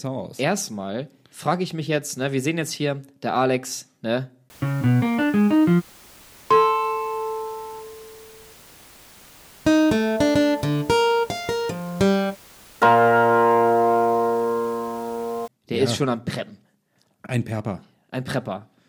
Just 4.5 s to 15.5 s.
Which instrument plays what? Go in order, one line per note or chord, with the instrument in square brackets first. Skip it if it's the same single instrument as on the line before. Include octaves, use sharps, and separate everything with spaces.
[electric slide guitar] C#3
B2
A#3
D4
G#3
D#4
F3
[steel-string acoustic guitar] A4 [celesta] C6
[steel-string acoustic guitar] D#4
A3
D4
D4
D3
A#4
F5
A#4
F3
G3
[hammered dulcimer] A#2 F4 A#4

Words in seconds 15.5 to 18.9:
der Ja. ist schon am Preppen. Ein Perper. Ein Prepper.